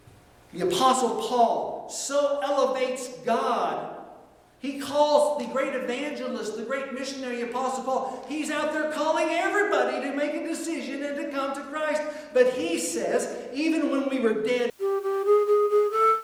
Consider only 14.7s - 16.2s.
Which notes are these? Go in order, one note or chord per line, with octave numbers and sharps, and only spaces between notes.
G4
G4
G#4
G#4
G#4
A4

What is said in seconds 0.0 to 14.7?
The Apostle Paul so elevates God he calls the great evangelist, the great missionary apostle Paul, he's out there calling everybody to make a decision and to come to Christ. But he says, even when we were dead